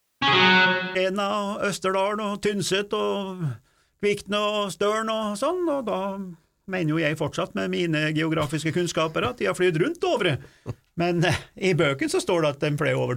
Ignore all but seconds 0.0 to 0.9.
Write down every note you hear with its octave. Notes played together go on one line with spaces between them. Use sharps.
C#4
G#4
F#3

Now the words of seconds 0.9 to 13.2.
Rena og Østerdalen og Tynset og Kvikne og Støren og sånn, og da mener jo jeg fortsatt med mine geografiske kunnskaper at de har flydd rundt Dovre, men eh, i bøken så står det at de fløy over